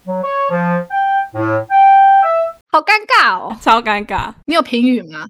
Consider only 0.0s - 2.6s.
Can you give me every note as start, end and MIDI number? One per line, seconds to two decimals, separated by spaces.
0.07 0.18 54
0.23 0.49 73
0.50 0.77 53
0.91 1.19 79
1.35 1.57 45
1.70 2.22 79
2.23 2.45 76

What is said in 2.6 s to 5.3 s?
好尴尬哦，超尴尬。你有评语吗？